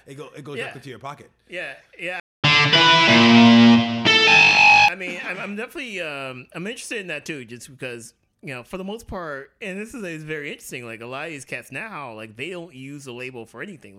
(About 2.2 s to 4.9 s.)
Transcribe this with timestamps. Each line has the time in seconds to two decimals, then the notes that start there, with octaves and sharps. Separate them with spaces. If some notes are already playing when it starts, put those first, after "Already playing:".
2.45 D3
2.73 E4 B4
3.08 A#2
4.07 A4
4.27 G#5 A5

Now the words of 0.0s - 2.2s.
It go it goes Yeah. directly to your pocket. Yeah, yeah.